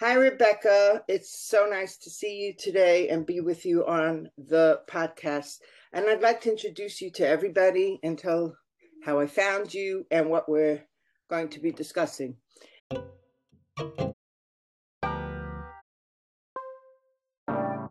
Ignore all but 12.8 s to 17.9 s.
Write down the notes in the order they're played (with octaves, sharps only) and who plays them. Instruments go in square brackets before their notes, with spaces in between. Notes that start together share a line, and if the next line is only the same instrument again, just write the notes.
[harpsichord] C3 B4
E4 A#4 D#5 A#5 C#6 D6
G2 D#3 E3 G#3 C4
[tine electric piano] D2 F3 [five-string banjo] B3 G5 A5 [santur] G4 A#4
[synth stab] C5
[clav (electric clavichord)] A2 C#3 G3 [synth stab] A#3 D4 [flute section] D5 G5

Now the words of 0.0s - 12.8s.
Hi, Rebekah. It's so nice to see you today and be with you on the podcast. And I'd like to introduce you to everybody and tell how I found you and what we're going to be discussing.